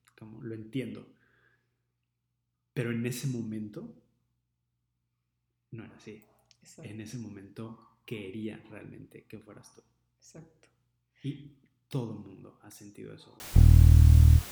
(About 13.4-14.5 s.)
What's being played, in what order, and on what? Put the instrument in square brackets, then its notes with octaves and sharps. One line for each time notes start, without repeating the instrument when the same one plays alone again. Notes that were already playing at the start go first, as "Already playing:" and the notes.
[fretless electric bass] D#1